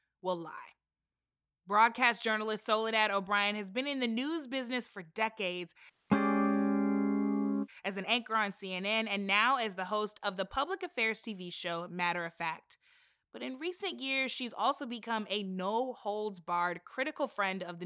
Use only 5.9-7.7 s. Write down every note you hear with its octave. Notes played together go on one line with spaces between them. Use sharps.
G#3 C#4 G4 G#4 D5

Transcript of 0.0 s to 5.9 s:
will lie. Broadcast journalist Soledad O'Brien has been in the news business for decades